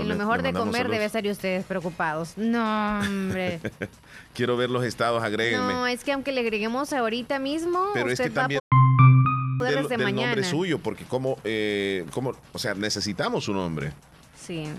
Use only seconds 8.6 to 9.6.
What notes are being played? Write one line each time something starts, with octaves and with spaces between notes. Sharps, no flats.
C3 C6
C3 D6
C3 D#6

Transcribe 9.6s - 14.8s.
poder del, desde del mañana. nombre suyo, porque como, eh, como, o sea, necesitamos su nombre. Sí.